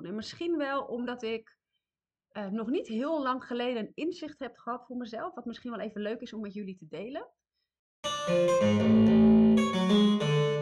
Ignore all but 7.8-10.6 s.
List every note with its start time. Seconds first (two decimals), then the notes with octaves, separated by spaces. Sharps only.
8.04 D4
8.27 F3
8.48 C5
8.61 G#2
8.80 A1
9.07 A1
9.57 C#5
9.73 F#3
9.90 G#3
10.20 D3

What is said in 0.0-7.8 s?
En misschien wel omdat ik uh, nog niet heel lang geleden een inzicht heb gehad voor mezelf, wat misschien wel even leuk is om met jullie te delen.